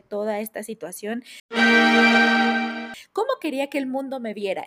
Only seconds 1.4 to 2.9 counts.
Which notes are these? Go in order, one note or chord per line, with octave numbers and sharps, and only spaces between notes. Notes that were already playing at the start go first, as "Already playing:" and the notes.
A#3 D#4 G#4 A#4 E5 G5